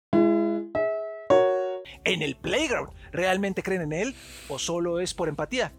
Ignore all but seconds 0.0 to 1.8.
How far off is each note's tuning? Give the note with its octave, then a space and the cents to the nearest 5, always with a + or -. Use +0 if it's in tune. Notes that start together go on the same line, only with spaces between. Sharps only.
G#3 +0 E4 +35
G#4 +0 E5 -30
F#4 +0 A#4 +0 C#5 +0